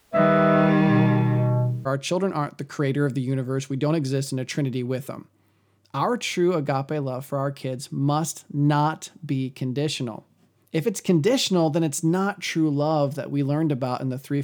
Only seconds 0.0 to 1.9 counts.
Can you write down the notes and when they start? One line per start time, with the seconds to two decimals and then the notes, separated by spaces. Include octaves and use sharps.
0.14 D#3 G3 B4 D#5 E5
0.83 B2